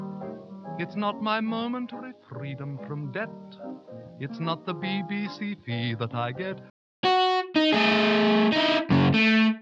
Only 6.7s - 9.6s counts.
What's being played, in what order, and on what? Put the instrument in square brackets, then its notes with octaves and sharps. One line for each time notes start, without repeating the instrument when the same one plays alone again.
[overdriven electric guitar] F#4
D#4
A3 G#4
D#4 E4
F#2 C#3
A3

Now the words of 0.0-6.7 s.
It's not my momentary freedom from debt. It's not the BBC fee that I get.